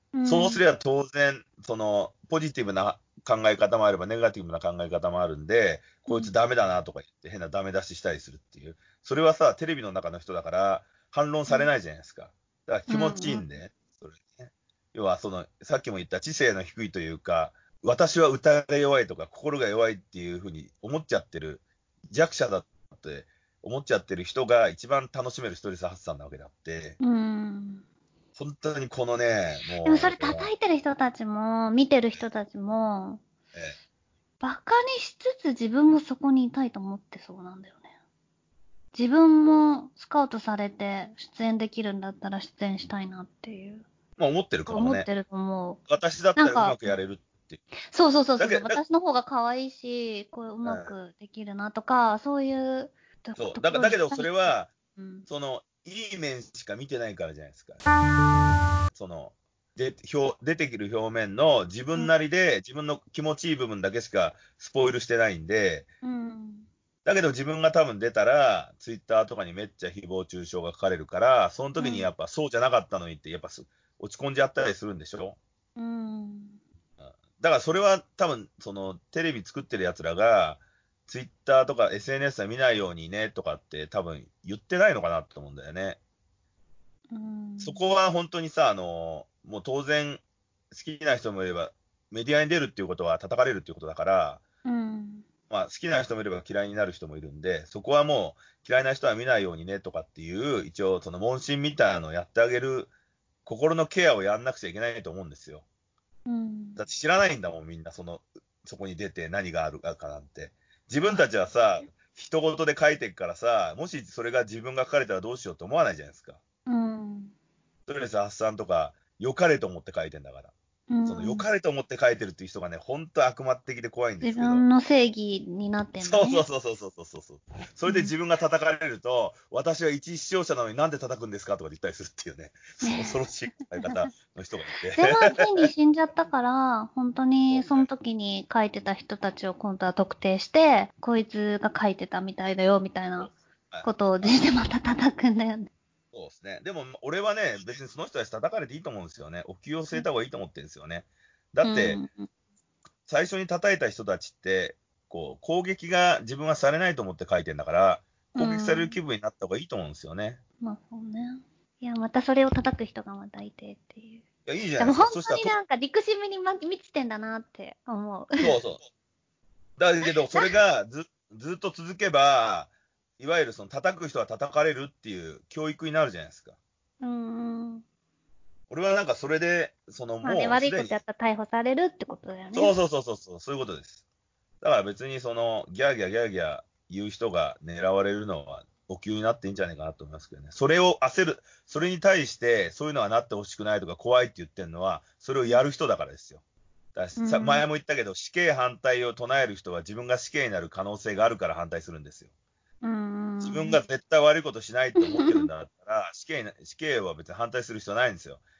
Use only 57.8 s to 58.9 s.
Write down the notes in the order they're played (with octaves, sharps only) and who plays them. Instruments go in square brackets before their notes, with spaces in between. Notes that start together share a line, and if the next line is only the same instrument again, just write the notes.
[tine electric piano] E2 [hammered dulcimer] D4
[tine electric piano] D3
D3
E2
F#2